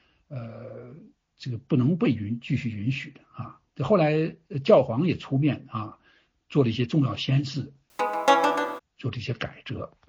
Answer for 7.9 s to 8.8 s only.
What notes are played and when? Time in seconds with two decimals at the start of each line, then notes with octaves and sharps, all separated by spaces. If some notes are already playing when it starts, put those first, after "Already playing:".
7.99 G#3 B3
8.13 E3
8.28 E3 C#4
8.43 B2 D4
8.57 B2 D4